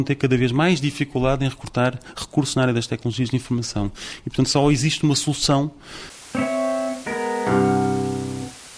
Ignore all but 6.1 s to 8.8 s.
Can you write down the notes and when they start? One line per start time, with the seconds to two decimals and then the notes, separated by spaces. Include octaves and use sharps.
6.35 C4 C#5 E5
7.06 G#3 B3 A#4
7.47 C2 G2 F#5 F6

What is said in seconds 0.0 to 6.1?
ter cada vez mais dificuldade em recrutar recursos na área das tecnologias de informação. E, portanto, só existe uma solução